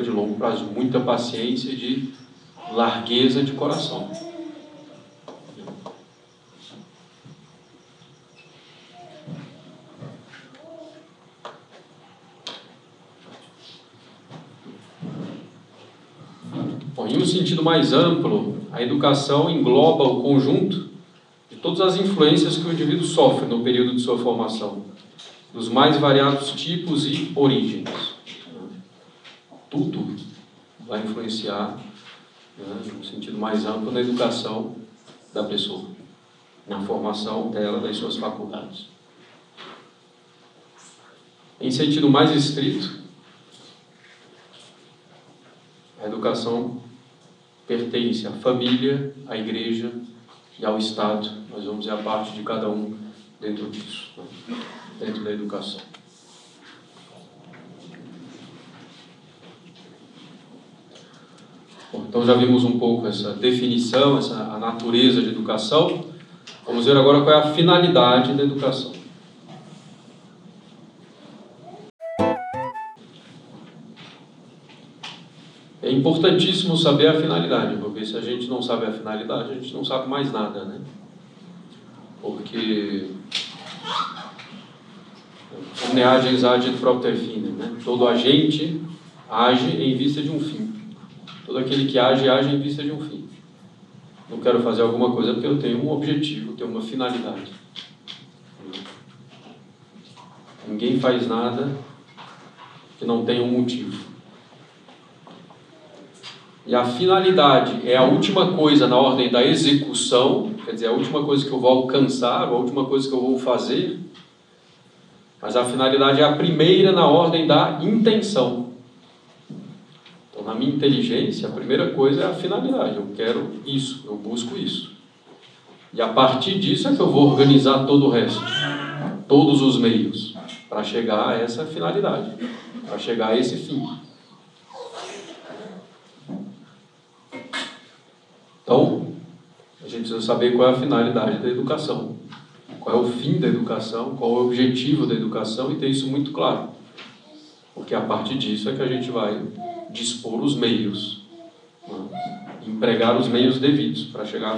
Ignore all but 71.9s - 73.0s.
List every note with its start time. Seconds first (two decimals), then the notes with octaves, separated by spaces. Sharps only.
72.01 E5
72.18 E3 A3 C4 E4 A5
72.36 F#5
72.54 C3 A5
72.63 B5
72.73 A5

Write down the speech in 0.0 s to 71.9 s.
de longo prazo, muita paciência e de largueza de coração. Bom, em um sentido mais amplo, a educação engloba o conjunto de todas as influências que o indivíduo sofre no período de sua formação, dos mais variados tipos e origens. Tudo vai influenciar, né, no sentido mais amplo, na educação da pessoa, na formação dela, das suas faculdades. Em sentido mais estrito, a educação pertence à família, à igreja e ao Estado. Nós vamos ver a parte de cada um dentro disso, dentro da educação. Bom, então já vimos um pouco essa definição, essa a natureza de educação. Vamos ver agora qual é a finalidade da educação.